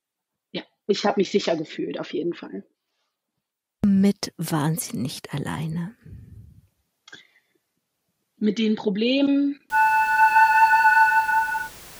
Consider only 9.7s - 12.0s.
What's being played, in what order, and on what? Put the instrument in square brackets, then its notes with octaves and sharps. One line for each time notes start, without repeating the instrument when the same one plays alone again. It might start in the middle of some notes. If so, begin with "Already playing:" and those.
[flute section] A5 F#6